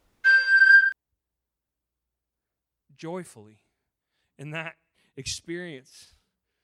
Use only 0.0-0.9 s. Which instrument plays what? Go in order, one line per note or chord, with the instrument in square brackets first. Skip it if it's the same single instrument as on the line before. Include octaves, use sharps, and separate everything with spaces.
[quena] G6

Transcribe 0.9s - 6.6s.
Joyfully in that experience.